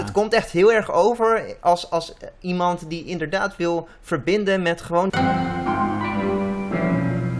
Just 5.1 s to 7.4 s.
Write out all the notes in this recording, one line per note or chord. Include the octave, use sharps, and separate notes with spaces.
D2 F3 C4 F#5
G#2 F4 G5 C6
D5 B5
G2 G3
B1 A#2 E3 F3 C4 C#4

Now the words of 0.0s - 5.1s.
het komt echt heel erg over als, als iemand die inderdaad wil verbinden met gewoon